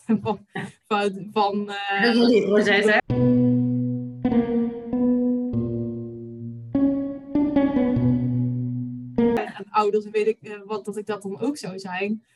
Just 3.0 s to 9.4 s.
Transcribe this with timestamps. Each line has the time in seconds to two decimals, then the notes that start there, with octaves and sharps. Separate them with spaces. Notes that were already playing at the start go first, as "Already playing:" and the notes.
3.10 B2 B3
4.25 B3
4.32 A#3
4.93 B3
5.53 A#2
6.75 C#4
7.35 D4
7.56 C#4
7.76 B3
7.96 B2
9.18 A#3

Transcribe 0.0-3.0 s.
van, van, van eh, een leerproces, hè?